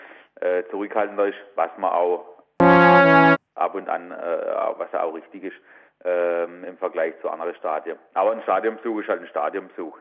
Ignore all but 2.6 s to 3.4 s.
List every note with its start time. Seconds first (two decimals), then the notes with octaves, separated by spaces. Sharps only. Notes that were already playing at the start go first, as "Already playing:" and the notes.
Already playing: F3 C#4
3.04 E3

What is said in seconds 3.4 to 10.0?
ab und an, äh, was auch richtig ist ähm, im Vergleich zu anderen Stadien. Aber ein Stadionbesuch ist halt ein Stadionbesuch.